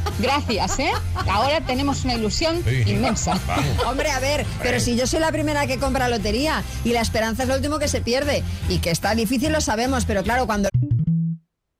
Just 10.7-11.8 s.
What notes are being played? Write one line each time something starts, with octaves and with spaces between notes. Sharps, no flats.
B2
D4
A#2
D#3
E3